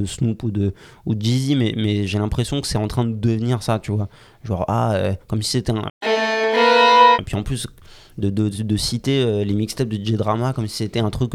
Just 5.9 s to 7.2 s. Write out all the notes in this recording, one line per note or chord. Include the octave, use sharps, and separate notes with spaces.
A3
A#3 B4